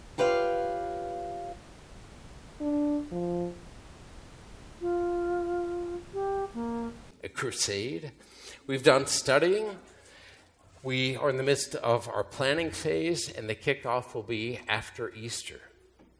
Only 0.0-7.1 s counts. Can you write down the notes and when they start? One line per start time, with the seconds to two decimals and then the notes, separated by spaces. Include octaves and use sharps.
0.18 F4 G4 B4 C#5 F5
2.61 D4
3.11 F3
4.81 F4
6.13 G4
6.54 A#3